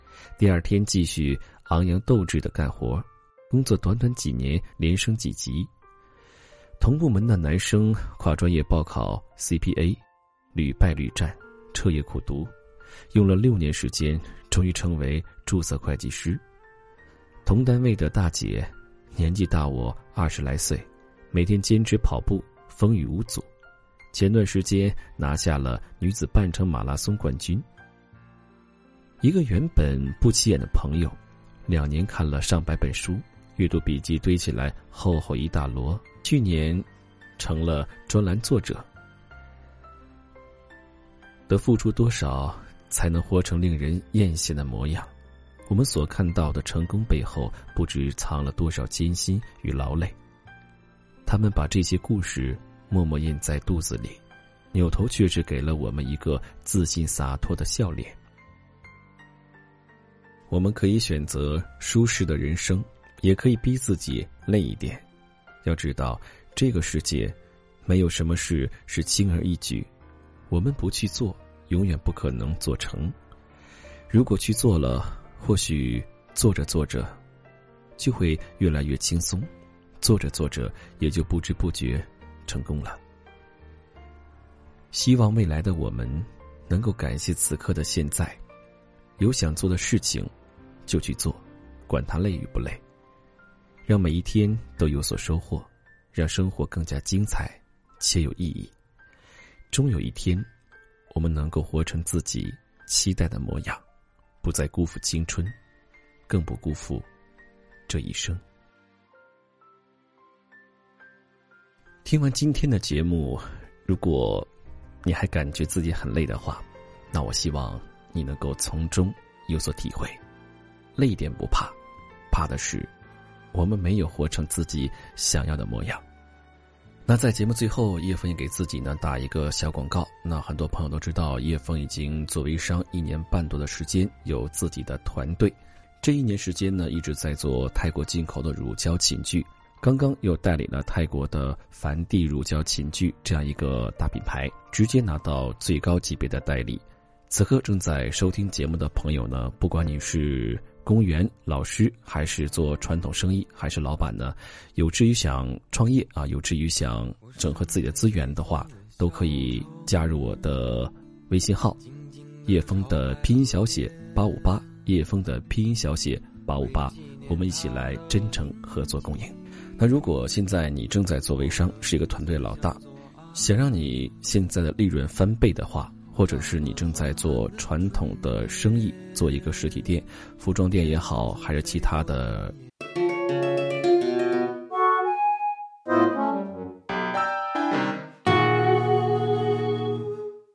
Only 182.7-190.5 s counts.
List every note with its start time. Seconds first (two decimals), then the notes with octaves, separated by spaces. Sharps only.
182.81 E5
182.96 F3
183.09 C#5
183.29 C#3
183.43 E5
183.57 E5
183.70 D5
183.84 F4
184.01 B2
184.19 D#5
184.32 B3
184.71 F#4 A4 F#5 C#6
185.05 G#5
185.88 A2 B3 E4 F4 C5 D#5
186.15 A3 C#4
186.29 G3
186.48 F#2
186.89 B1 G4
187.14 D5 G5 A#5 E6 G6
187.55 D4 E4 G5 G#5
187.71 C3 D#3 G3
188.27 A#2 D#3 F#4 G#4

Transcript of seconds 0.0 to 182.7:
第二天继续昂扬斗志的干活。工作短短几年，连升几级。同部门的男生跨专业报考 CPA，屡败屡战，彻夜苦读，用了六年时间，终于成为注册会计师。同单位的大姐，年纪大我二十来岁，每天坚持跑步，风雨无阻。前段时间拿下了女子半程马拉松冠军。一个原本不起眼的朋友，两年看了上百本书，阅读笔记堆起来厚厚一大摞。去年，成了专栏作者。得付出多少，才能活成令人艳羡的模样？我们所看到的成功背后，不知藏了多少艰辛与劳累。他们把这些故事默默印在肚子里，扭头却只给了我们一个自信洒脱的笑脸。我们可以选择舒适的人生，也可以逼自己累一点。要知道，这个世界，没有什么事是轻而易举。我们不去做，永远不可能做成。如果去做了，或许做着做着，就会越来越轻松；做着做着，也就不知不觉成功了。希望未来的我们能够感谢此刻的现在，有想做的事情就去做，管它累与不累，让每一天都有所收获，让生活更加精彩且有意义。终有一天，我们能够活成自己期待的模样，不再辜负青春，更不辜负这一生。听完今天的节目，如果。你还感觉自己很累的话，那我希望你能够从中有所体会。累点不怕，怕的是我们没有活成自己想要的模样。那在节目最后，叶枫也给自己呢打一个小广告。那很多朋友都知道，叶枫已经做微商一年半多的时间，有自己的团队。这一年时间呢，一直在做泰国进口的乳胶寝具。刚刚又代理了泰国的梵蒂乳胶寝具这样一个大品牌，直接拿到最高级别的代理。此刻正在收听节目的朋友呢，不管你是公务员、老师，还是做传统生意，还是老板呢，有志于想创业啊，有志于想整合自己的资源的话，都可以加入我的微信号“叶枫”的拼音小写八五八，叶枫的拼音小写八五八，我们一起来真诚合作共赢。那如果现在你正在做微商，是一个团队老大，想让你现在的利润翻倍的话，或者是你正在做传统的生意，做一个实体店，服装店也好，还是其他的